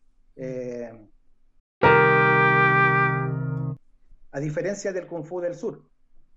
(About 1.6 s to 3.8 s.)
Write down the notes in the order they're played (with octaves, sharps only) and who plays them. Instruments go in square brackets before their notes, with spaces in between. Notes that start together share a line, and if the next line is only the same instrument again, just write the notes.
[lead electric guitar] C2 D#3 [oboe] G4 [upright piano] A#4